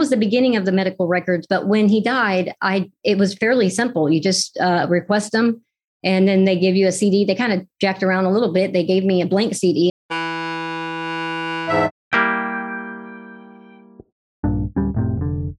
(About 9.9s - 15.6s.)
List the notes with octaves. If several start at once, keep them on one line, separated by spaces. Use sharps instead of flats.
E3
E2 G#2 E5
G3 A#3 E4 G5
A#1 G2 A#2 D4
D1 G1 G3 C#4
F1 A2 C3
F1 D3